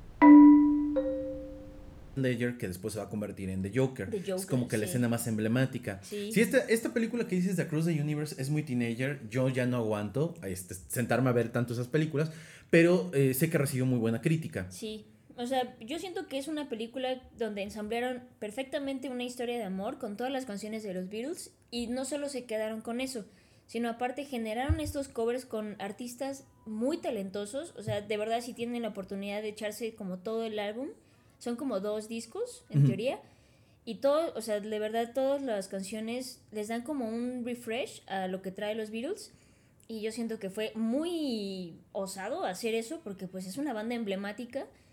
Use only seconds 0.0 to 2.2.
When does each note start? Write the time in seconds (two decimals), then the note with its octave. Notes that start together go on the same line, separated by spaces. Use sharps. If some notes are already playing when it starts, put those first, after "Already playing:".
0.22 D4
0.96 C5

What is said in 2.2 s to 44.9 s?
Ledger que después se va a convertir en The Joker. The es Joker, como que la sí. escena más emblemática. Sí. Si esta, esta película que dices de Across the Universe es muy teenager, yo ya no aguanto este, sentarme a ver tanto esas películas, pero eh, sé que recibió muy buena crítica. Sí. O sea, yo siento que es una película donde ensamblaron perfectamente una historia de amor con todas las canciones de los Beatles y no solo se quedaron con eso, sino aparte generaron estos covers con artistas muy talentosos. O sea, de verdad si tienen la oportunidad de echarse como todo el álbum, son como dos discos en teoría. Y todo, o sea, de verdad todas las canciones les dan como un refresh a lo que trae los Beatles. Y yo siento que fue muy osado hacer eso porque pues es una banda emblemática